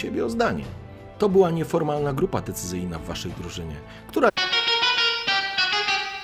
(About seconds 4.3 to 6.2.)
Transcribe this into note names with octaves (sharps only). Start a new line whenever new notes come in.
F#4
A#4
A#4
B4
A#4
G4
F#4
G#4
G4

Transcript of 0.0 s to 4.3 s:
ciebie o zdanie. To była nieformalna grupa decyzyjna w waszej drużynie, która